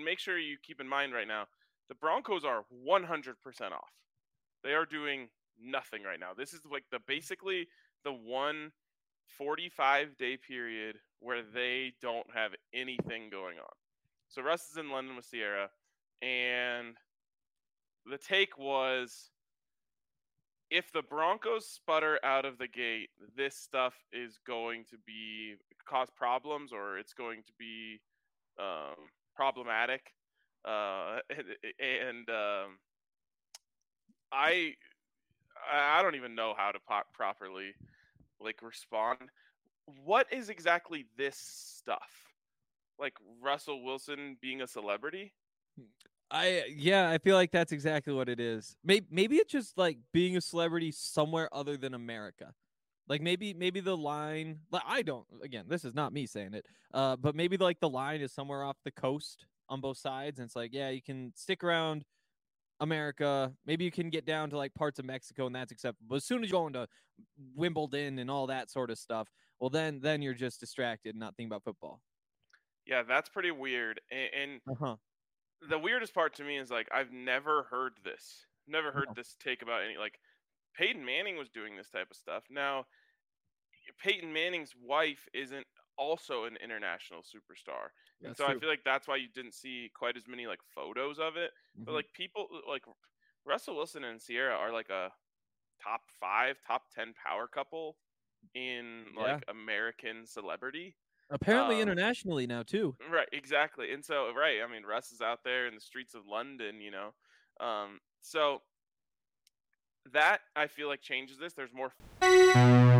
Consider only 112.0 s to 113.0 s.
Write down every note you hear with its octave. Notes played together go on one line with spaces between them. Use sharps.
F#4 B6
B2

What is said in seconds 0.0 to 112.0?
make sure you keep in mind right now, the Broncos are 100% off. They are doing nothing right now. This is like the basically the one 45 day period where they don't have anything going on. So Russ is in London with Ciara, and the take was if the Broncos sputter out of the gate, this stuff is going to be cause problems or it's going to be um, problematic. Uh, and, and um, I I don't even know how to properly like respond. What is exactly this stuff? Like Russell Wilson being a celebrity? I yeah, I feel like that's exactly what it is. Maybe maybe it's just like being a celebrity somewhere other than America. Like maybe maybe the line like I don't again, this is not me saying it. Uh but maybe like the line is somewhere off the coast on both sides and it's like, yeah, you can stick around America. Maybe you can get down to like parts of Mexico and that's acceptable. But as soon as you go into Wimbledon and all that sort of stuff, well then then you're just distracted and not thinking about football. Yeah, that's pretty weird. And, and uh-huh the weirdest part to me is like I've never heard this. Never heard no. this take about any like Peyton Manning was doing this type of stuff. Now Peyton Manning's wife isn't also an international superstar. and so true. I feel like that's why you didn't see quite as many like photos of it. Mm-hmm. But like people like Russell Wilson and Ciara are like a top 5, top 10 power couple in yeah. like American celebrity. Apparently um, internationally now too. Right, exactly. And so right, I mean Russ is out there in the streets of London, you know. Um, so that I feel like changes this. There's more